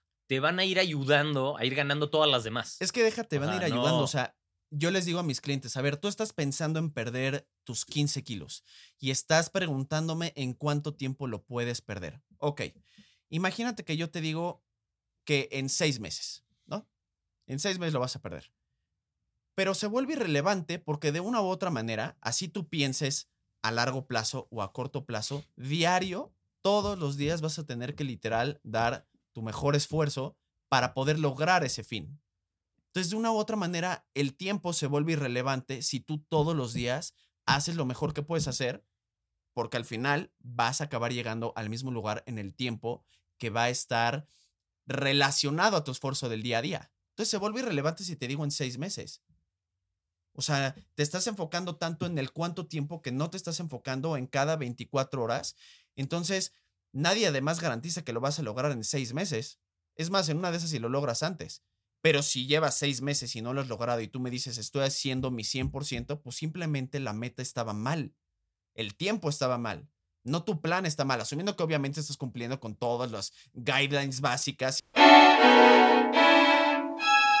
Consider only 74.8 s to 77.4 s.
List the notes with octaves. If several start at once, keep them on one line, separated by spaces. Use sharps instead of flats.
C#4 D4 F#4 E5 A5
B3 C#4 D#4 F#4 A4 A#4
C#4 D4 E4
G#5 E6 G#6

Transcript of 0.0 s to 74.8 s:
te van a ir ayudando a ir ganando todas las demás. Es que déjate, van a ir ayudando. no. O sea, yo les digo a mis clientes, a ver, tú estás pensando en perder tus 15 kilos y estás preguntándome en cuánto tiempo lo puedes perder. Ok, imagínate que yo te digo que en seis meses, ¿no? En seis meses lo vas a perder. Pero se vuelve irrelevante porque de una u otra manera, así tú pienses a largo plazo o a corto plazo, diario, todos los días vas a tener que literal dar tu mejor esfuerzo para poder lograr ese fin. Entonces, de una u otra manera, el tiempo se vuelve irrelevante si tú todos los días haces lo mejor que puedes hacer, porque al final vas a acabar llegando al mismo lugar en el tiempo que va a estar relacionado a tu esfuerzo del día a día. Entonces, se vuelve irrelevante si te digo en seis meses. O sea, te estás enfocando tanto en el cuánto tiempo que no te estás enfocando en cada 24 horas. Entonces, nadie además garantiza que lo vas a lograr en seis meses. Es más, en una de esas si lo logras antes. Pero si llevas seis meses y no lo has logrado y tú me dices estoy haciendo mi 100%, pues simplemente la meta estaba mal. El tiempo estaba mal. No tu plan está mal, asumiendo que obviamente estás cumpliendo con todas las guidelines básicas